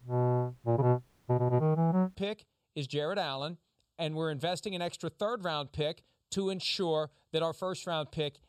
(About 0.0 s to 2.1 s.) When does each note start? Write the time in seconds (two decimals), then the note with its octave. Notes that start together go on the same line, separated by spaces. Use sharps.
0.03 B2
0.66 A#2
0.78 C#3
0.82 B2
1.29 B2
1.39 B2
1.50 B2
1.60 D#3
1.76 E3
1.92 F#3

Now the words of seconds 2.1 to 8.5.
pick is Jared Allen, and we're investing an extra third round pick to ensure that our first round pick